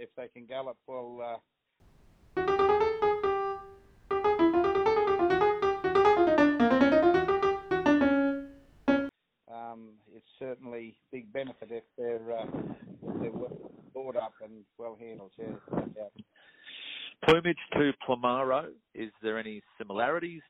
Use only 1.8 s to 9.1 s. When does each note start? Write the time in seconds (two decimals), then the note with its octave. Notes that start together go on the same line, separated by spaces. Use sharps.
2.37 F#4
2.48 G4
2.59 G4
2.69 G#4
2.80 A4
3.02 G#4
3.23 G4
4.11 G4
4.24 G#4
4.39 E4
4.54 F4
4.64 G4
4.75 G4
4.86 A4
4.96 G#4
5.07 G4
5.19 F4
5.30 F#4
5.41 G#4
5.62 G4
5.84 F#4
5.95 G4
6.05 G#4
6.17 F4
6.27 D#4
6.38 D4
6.60 A#3
6.70 C4
6.81 C#4
6.92 D#4
7.02 F4
7.14 F#4
7.28 G4
7.42 G4
7.71 F#4
7.86 D4
8.01 C#4
8.88 C#4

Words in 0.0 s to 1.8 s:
if they can gallop, well,